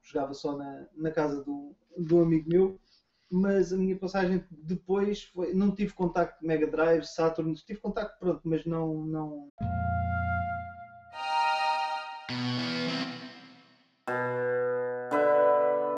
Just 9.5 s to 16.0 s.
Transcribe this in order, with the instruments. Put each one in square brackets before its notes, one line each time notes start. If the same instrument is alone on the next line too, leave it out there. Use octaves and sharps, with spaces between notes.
[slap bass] F2 A#2 G#3 [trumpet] F5
[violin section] D#5 G5 A#5 D#6 F6
[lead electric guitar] B2
B3 E4
C2 C4
[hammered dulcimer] B2
D3 B4 E5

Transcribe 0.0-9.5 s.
que jogava só na, na casa do, do amigo meu, mas a minha passagem depois foi, não tive contacto Mega Drive, Saturn, tive contacto pronto, mas não, não,